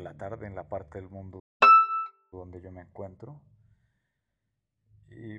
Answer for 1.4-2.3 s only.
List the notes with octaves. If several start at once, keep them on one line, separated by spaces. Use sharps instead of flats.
E6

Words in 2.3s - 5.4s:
donde yo me encuentro. Y